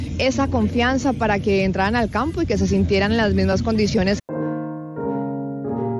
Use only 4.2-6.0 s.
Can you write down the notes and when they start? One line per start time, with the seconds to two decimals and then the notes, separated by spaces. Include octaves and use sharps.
4.29 D#3 A#3 C5
4.96 C#3 G#3 A#4
5.64 A#2 G3 A#3 G#4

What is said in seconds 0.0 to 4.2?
esa confianza para que entraran al campo y que se sintieran en las mismas condiciones